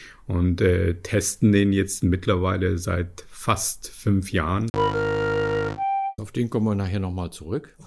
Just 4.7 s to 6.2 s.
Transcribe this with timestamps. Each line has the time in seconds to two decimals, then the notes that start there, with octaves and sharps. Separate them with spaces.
4.74 G#1 A#4 B5
4.92 A#4 F6
5.76 G5